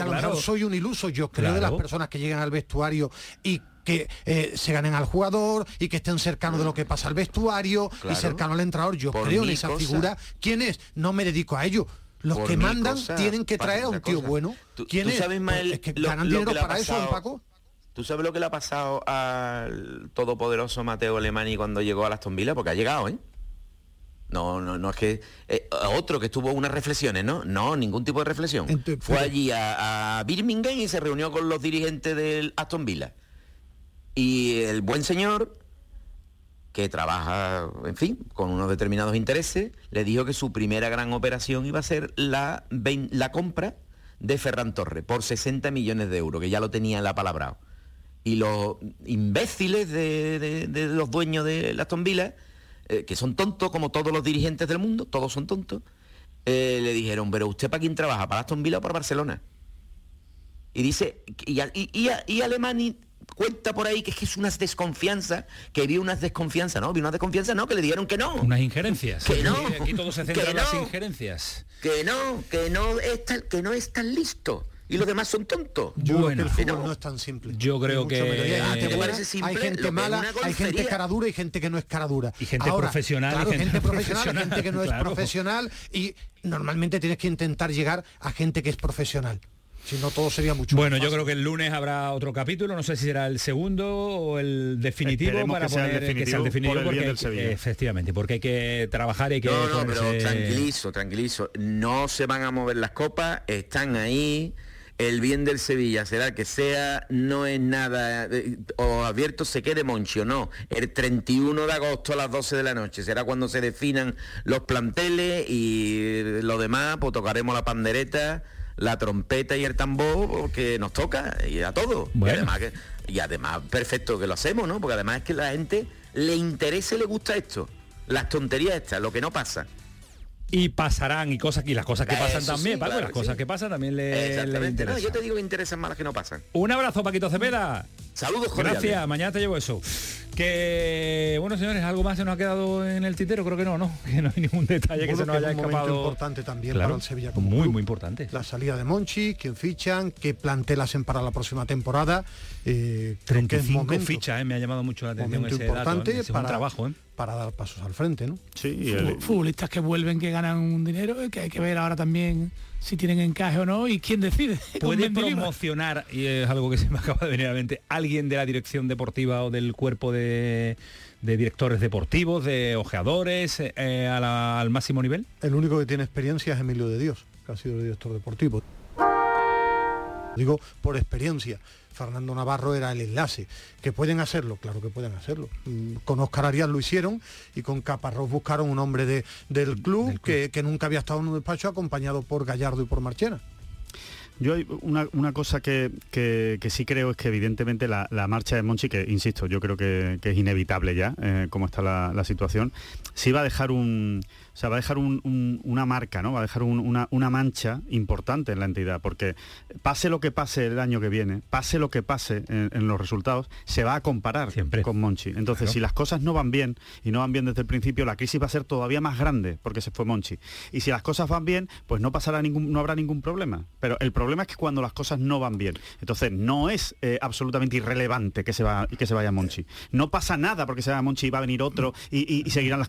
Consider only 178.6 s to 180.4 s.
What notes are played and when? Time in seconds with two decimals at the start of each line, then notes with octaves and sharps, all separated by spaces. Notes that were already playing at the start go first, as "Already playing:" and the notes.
178.98 D#4 F4 G4 A#4
179.35 F5 A5